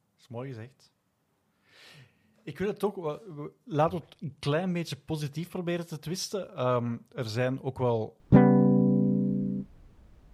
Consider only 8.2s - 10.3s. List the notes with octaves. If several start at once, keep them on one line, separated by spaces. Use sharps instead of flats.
C#3 G3 A3 B3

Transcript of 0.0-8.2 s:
is mooi gezegd. Ik wil het ook... Laten we het een klein beetje positief proberen te twisten. Ehm, er zijn ook wel,